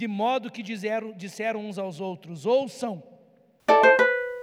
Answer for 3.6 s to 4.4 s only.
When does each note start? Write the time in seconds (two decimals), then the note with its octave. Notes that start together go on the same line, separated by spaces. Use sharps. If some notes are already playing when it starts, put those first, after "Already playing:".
3.68 E4 A4 D5
3.83 C5
3.99 B4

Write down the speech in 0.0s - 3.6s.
modo que disseram, disseram uns aos outros: Ouçam,